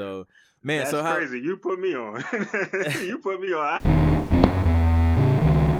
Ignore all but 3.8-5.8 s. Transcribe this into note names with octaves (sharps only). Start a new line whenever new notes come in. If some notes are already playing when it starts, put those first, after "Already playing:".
E1 D#3
D#1 F2 C4
F#2
E2
A2 C#3
C#2 D#3